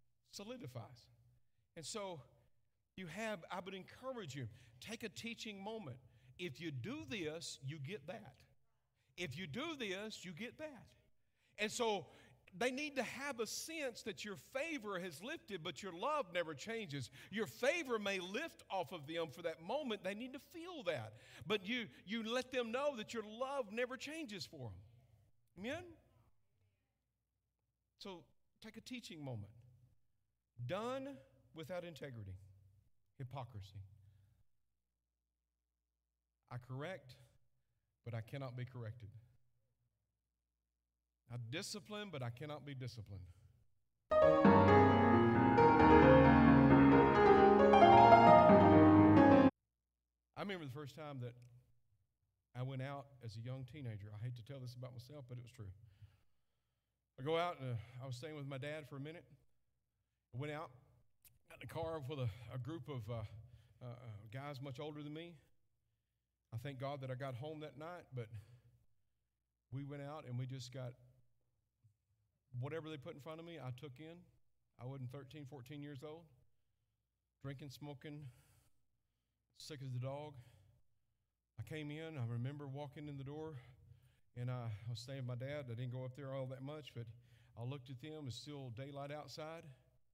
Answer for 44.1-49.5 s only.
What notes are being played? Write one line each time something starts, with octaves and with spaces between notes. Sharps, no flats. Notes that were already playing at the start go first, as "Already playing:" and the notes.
D#5
D#3 C#5
G2 A#4
C3 G#4
A#3
A#2
C2
D#3 A#4
A#4
D#2 A#4
G#4
C#3 C5
A#3 A#4
C#3
C#2
G#3 A#4
G#3 G#4
G4
G#3
G#3 C#5
G5
A#2 F5
A#5
G#5
A#3
F5
F3 D#5
D#5
G2 G4
D#4
D#3
G#2
F3 C#4
C4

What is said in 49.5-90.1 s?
I remember the first time that I went out as a young teenager. I hate to tell this about myself, but it was true. I go out and uh, I was staying with my dad for a minute. I went out, got in the car with a, a group of uh, uh, guys much older than me. I thank God that I got home that night, but we went out and we just got whatever they put in front of me, I took in. I wasn't 13, 14 years old drinking, smoking, sick as a dog. I came in, I remember walking in the door, and I was staying with my dad. I didn't go up there all that much, but I looked at them, it's still daylight outside.